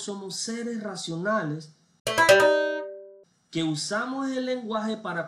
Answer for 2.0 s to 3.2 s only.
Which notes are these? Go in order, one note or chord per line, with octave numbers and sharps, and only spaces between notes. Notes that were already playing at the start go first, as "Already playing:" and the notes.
A3
E4
G3
D#4